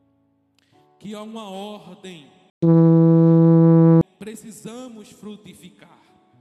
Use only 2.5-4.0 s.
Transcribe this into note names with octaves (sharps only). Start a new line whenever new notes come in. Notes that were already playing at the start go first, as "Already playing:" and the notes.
E3